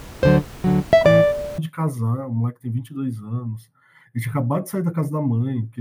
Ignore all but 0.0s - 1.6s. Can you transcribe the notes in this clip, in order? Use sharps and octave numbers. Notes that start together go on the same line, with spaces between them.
D2 D3 F#3 C5
D2 D3 F#3
E5
A2 E3 D5